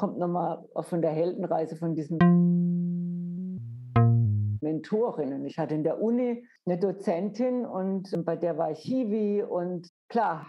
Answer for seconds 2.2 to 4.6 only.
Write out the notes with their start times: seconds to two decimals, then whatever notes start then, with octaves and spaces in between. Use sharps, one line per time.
2.21 F3
3.38 F#3
3.57 A#2
3.76 B2
3.96 A#2
4.25 G#2